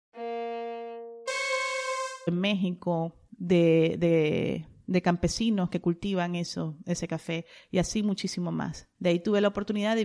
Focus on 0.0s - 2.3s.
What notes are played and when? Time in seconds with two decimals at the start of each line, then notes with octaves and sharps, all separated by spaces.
0.15 A#3
1.27 C5 C#5